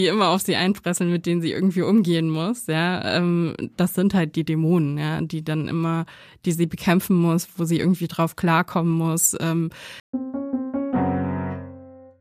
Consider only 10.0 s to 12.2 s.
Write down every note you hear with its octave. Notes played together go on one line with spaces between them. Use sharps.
C4
C#4
C4
C#4
F#2 C#3 F#3 B3 C4